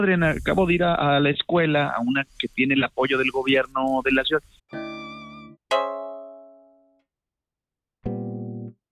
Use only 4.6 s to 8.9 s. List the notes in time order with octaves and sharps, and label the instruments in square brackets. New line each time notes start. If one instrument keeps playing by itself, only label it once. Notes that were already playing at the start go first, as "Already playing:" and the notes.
[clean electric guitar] D2 [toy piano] C#4 D5 D#5 [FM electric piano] E4 [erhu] D6
[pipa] C#4 G#4 C5 E5
[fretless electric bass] A#2 G3 B3 C4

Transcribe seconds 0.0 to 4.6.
Adriana, acabo de ir a, la escuela, a una que tiene el apoyo del gobierno de la ciudad,